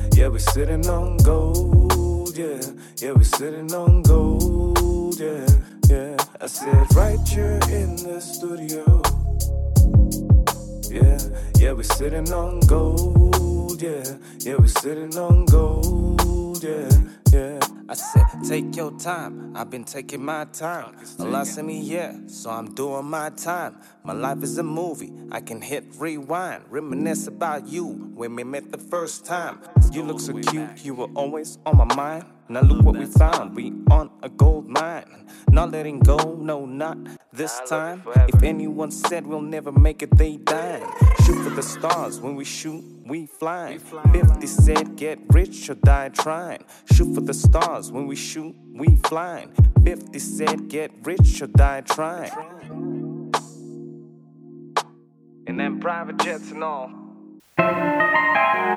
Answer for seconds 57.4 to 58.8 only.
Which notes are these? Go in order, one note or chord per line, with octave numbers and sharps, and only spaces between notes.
F3 C5 E5
D4
D#5
A#5 C6
E5 G5 G#5 C6
F#3 G#3 F#4 G#4 A#4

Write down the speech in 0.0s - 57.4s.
yeah, we're sitting on gold, yeah. Yeah, we're sitting on gold, yeah. Yeah, I said, right here in the studio. Yeah, yeah, we're sitting on gold. Yeah, yeah, we're sitting on gold. Yeah, yeah. I said, take your time. I've been taking my time. A lot sent me, yeah, so I'm doing my time. My life is a movie. I can hit rewind, reminisce about you when we met the first time. You look so cute, you were always on my mind. Now look what we found, we on a gold mine. Not letting go, no, not this time. If anyone said we'll never make it, they die. Shoot for the stars, when we shoot, we fly. 50 said get rich or die trying. Shoot for the stars, when we shoot, we flying. 50 said get rich or die trying. And then private jets and all.